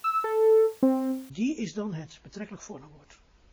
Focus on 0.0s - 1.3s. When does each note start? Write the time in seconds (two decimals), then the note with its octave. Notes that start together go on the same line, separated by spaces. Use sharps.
0.04 E6
0.24 A4
0.83 C4